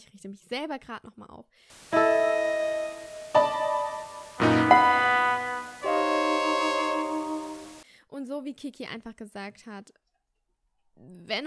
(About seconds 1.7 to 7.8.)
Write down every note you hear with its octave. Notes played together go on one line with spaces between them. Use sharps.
E4 A4 D#5
D5 D#5 A5 B5
F#2 A#2 B3 D#4
F#5 B5
D#4 G4 C5 C#5 D#5 F5